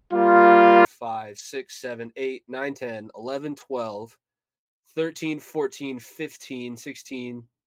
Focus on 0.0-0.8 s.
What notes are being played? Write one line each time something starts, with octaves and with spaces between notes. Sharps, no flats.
G3 A#3 F4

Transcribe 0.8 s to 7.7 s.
5, 6, 7, 8, 9, 10, 11, 12, 13, 14, 15, 16,